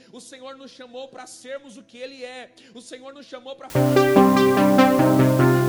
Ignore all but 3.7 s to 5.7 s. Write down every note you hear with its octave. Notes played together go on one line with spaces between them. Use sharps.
C3 D4
G4
G3 C4
G4
G3 D4
C4
C3 D#4
C3
C3 F4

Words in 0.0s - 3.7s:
o Senhor nos chamou para sermos o que Ele é, o Senhor nos chamou para